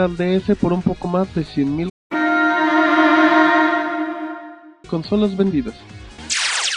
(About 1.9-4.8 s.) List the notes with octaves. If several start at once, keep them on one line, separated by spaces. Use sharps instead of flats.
D#4 F4